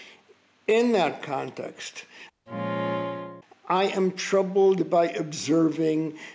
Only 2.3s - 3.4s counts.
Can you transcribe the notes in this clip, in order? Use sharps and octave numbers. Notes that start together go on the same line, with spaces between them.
A#2 F3 G#3 C#4 F4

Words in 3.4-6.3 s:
I am troubled by observing